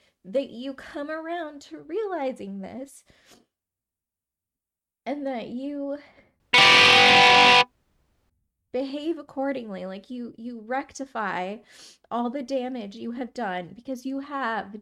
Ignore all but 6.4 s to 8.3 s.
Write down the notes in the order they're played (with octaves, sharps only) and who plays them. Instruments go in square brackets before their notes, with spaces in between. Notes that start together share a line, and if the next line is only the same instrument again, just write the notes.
[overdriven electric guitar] B3 G4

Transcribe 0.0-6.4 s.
that you come around to realizing this and that you